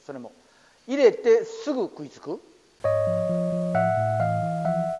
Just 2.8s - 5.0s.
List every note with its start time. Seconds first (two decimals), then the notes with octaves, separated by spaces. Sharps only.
2.84 G#2 C#5 D#5
3.07 F3
3.29 F3
3.52 F3
3.74 A2 E5 F#5
3.97 A2
4.20 E3 D#5 F5
4.42 E3
4.65 F3 E5 F#5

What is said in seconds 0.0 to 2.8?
それも。入れてすぐ食いつく。